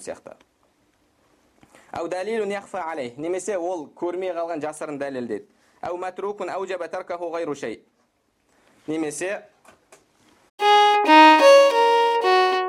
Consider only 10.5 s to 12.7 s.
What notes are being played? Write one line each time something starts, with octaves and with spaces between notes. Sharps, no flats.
G#4
D#4
C#5
A#4
F#4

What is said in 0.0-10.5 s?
сияқты немесе ол көрмей қалған жасырын дәлел дейді немесе